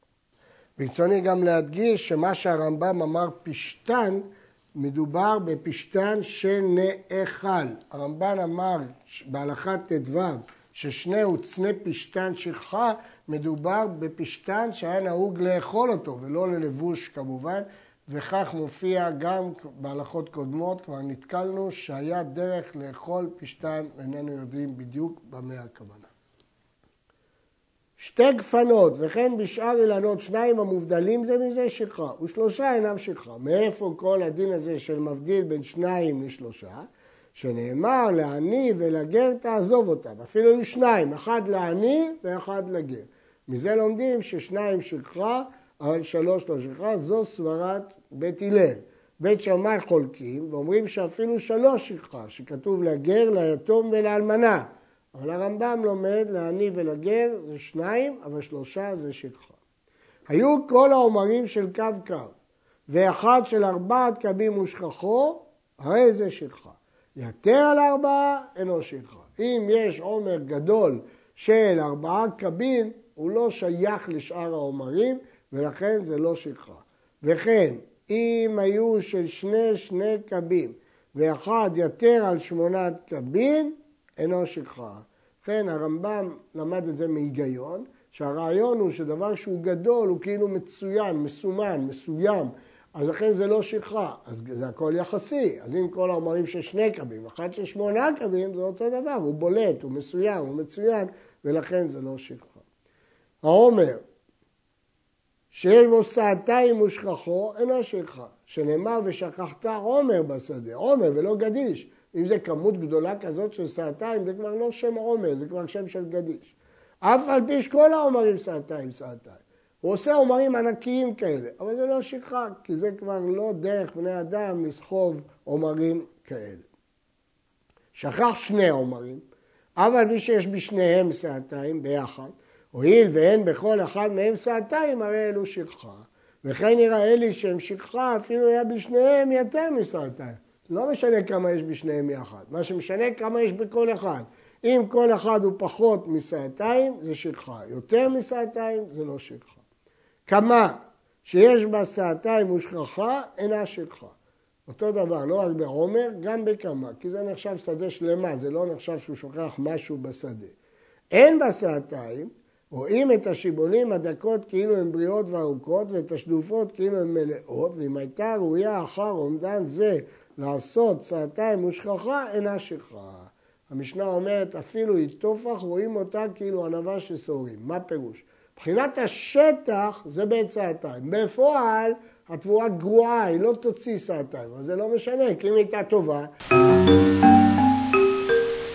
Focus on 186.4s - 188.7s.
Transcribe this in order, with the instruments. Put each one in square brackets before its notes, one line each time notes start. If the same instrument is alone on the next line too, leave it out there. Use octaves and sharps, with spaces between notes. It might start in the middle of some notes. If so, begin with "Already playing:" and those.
[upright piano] C3 [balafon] F#4
[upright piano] F#2
[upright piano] G2 [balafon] A#4
[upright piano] G2 [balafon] A#3
[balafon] C4
G4
A#4